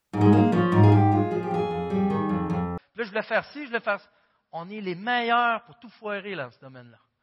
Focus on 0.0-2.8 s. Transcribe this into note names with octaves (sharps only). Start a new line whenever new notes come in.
G#2
G#3
G#3 A#3
F3 C#4
G#2 F4
G#4
G#2 G4
G#3 F4
F3 G#4
G4
F2 G#4
F2
G3
D#3
F2
F2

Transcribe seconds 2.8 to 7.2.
Puis là, je voulais faire ci, je voulais faire ça. On est les meilleurs pour tout foirer dans ce domaine-là